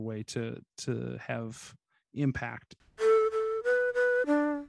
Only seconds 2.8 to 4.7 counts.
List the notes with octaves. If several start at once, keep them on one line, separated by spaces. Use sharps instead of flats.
A4
A4
B4
B4
D4